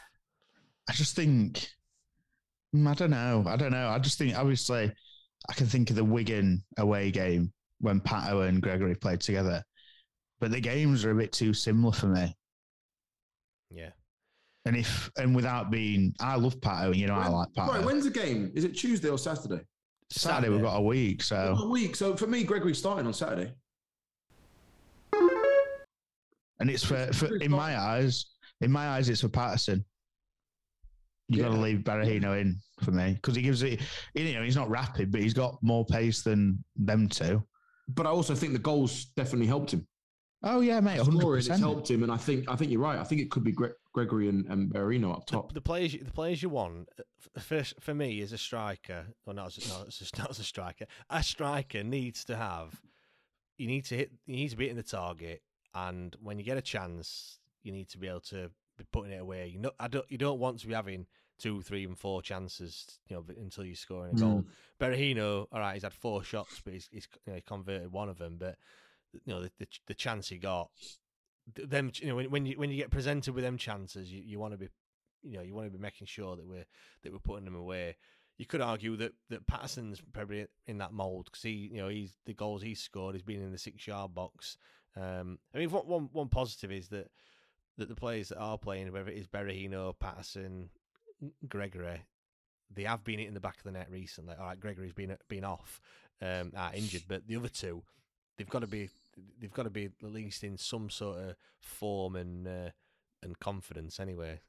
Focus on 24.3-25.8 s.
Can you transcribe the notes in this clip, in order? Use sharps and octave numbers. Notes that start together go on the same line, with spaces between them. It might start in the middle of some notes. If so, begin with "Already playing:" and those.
G#4
F4
C5
A4
C#5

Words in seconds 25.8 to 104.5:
and it's for, for in my eyes, in my eyes, it's for Paterson. You yeah. got to leave Berahino in for me because he gives it. You know, he's not rapid, but he's got more pace than them two. But I also think the goals definitely helped him. Oh yeah, mate, hundred percent helped him, and I think I think you're right. I think it could be Gre- Gregory and, and Berahino up top. The, the, players, the players you want uh, for, for me as a striker, or not as a, not as a, not as a striker, a striker needs to have. You need to hit. You need to be hitting the target and when you get a chance, you need to be able to be putting it away. You know, I don't. You don't want to be having two, three, and four chances, you know, until you're scoring a goal. Mm. Berahino, all right, he's had four shots, but he's, he's you know, he converted one of them. But you know, the the, the chance he got, them, you know, when, when you when you get presented with them chances, you, you want to be, you know, you want to be making sure that we're that we're putting them away. You could argue that that Paterson's probably in that mould because he, you know, he's the goals he's scored. He's been in the six yard box. Um, I mean, one one positive is that that the players that are playing, whether it is Berahino, Paterson, Gregory, they have been in the back of the net recently. All right, Gregory's been been off, um, ah, injured, but the other two, they've got to be they've got to be at least in some sort of form and uh, and confidence anyway.